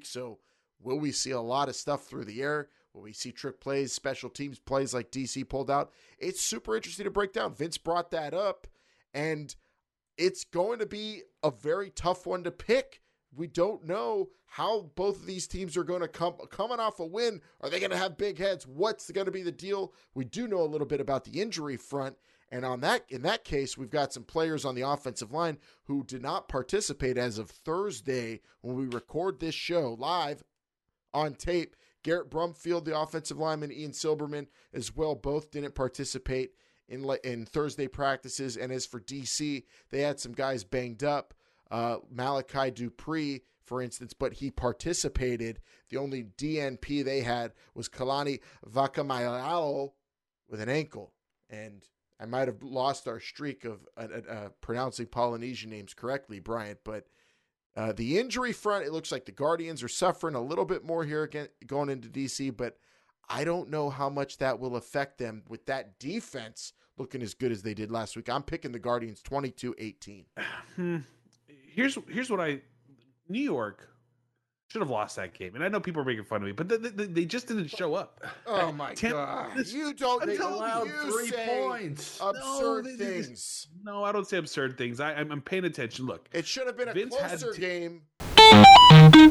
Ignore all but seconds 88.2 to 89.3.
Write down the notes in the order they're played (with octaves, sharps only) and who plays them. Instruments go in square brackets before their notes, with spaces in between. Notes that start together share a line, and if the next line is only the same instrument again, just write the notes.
[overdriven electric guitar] A4
G#2
G5
B5
D#3
D#4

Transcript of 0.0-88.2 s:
so will we see a lot of stuff through the air? Will we see trick plays, special teams plays like DC pulled out? It's super interesting to break down. Vince brought that up, and it's going to be a very tough one to pick. We don't know how both of these teams are going to come coming off a win. Are they going to have big heads? What's going to be the deal? We do know a little bit about the injury front, and on that in that case, we've got some players on the offensive line who did not participate as of Thursday when we record this show live on tape. Garrett Brumfield, the offensive lineman, Ian Silberman as well, both didn't participate in in Thursday practices. And as for DC, they had some guys banged up. Uh, Malachi Dupre, for instance, but he participated. The only DNP they had was Kalani Vakameilalo with an ankle. And I might have lost our streak of uh, uh, pronouncing Polynesian names correctly, Bryant, but uh, the injury front, it looks like the Guardians are suffering a little bit more here again, going into DC, but I don't know how much that will affect them with that defense looking as good as they did last week. I'm picking the Guardians 22 18. Hmm. Here's here's what I New York should have lost that game, and I know people are making fun of me, but they, they, they just didn't show up. Oh my Ten- God. this- You don't I'm they allowed you, three say points. No, Absurd they- they things. No, I don't say absurd things. I, I'm, I'm paying attention. Look, It should have been a Vince closer to- game,